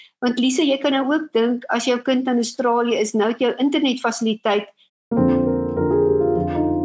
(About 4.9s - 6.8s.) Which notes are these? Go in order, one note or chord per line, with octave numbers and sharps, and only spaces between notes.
A#3
F2 D3 F3 C4
A#4
F2 D3 F3 A#4
G#4
G4
F4
F2 D3 F3 F4
D#4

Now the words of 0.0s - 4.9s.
Want Lise, jy kan nou ook dink as jou kind in Australië is, nou het jou internetfasiliteit